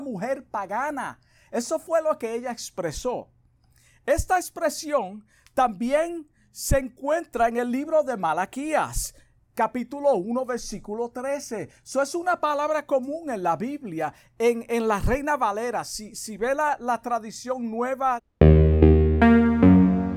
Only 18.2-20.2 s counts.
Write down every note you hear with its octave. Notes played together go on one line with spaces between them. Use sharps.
D#2
D#2
A#3
F#2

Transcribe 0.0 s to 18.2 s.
mujer pagana. Eso fue lo que ella expresó. Esta expresión también se encuentra en el libro de Malaquías, capítulo 1, versículo 13. Eso es una palabra común en la Biblia, en, en la Reina Valera. Si, si ve la, la tradición nueva,